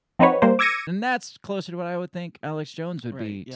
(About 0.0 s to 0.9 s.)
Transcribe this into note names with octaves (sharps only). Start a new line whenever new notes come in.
F3 C4 D#4 F#4 B4 C#5
G3 A#3 C5
D6 E6 G#6 A#6 C#7 D#7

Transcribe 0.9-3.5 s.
And that's closer to what I would think Alex Jones would be yeah.